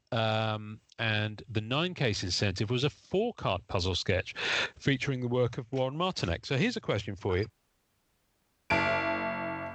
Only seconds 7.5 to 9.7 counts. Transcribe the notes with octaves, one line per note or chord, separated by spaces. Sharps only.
F#1 D7